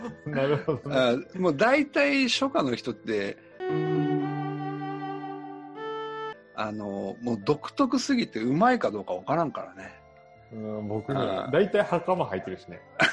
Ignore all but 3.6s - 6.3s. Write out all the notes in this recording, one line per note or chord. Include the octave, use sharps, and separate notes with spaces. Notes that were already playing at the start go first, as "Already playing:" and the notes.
Already playing: F#4
D#3
D#3
D3
D3 G4
A4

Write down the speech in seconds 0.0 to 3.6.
う。なるほどね。あもう大体書家の人って、